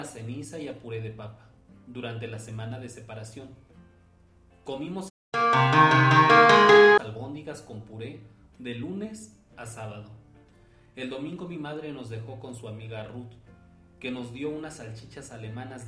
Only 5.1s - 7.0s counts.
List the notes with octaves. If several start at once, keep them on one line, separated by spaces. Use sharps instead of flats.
A#3
C3
D#3
C3
D#3
A#3
G#3
G#4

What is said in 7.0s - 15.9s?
albóndigas con puré de lunes a sábado. El domingo mi madre nos dejó con su amiga Ruth, que nos dio unas salchichas alemanas